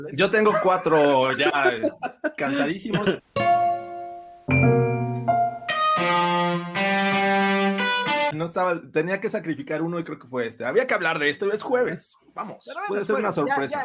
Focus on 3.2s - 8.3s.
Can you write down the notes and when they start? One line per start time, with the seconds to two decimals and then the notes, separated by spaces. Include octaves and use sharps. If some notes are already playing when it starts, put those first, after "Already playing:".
3.36 F4 C#5
4.48 F1 D7
4.63 B2 A#3
5.28 F5
5.70 D#5
5.98 F3
6.76 G3
7.13 G3
7.80 B4
8.08 D4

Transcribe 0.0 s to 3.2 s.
Yo tengo cuatro ya cantadísimos.